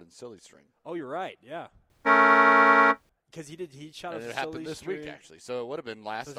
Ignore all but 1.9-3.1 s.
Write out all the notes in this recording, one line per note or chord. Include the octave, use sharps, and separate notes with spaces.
A3 C#4 A#4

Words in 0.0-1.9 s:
in silly string. oh, you're right. Yeah,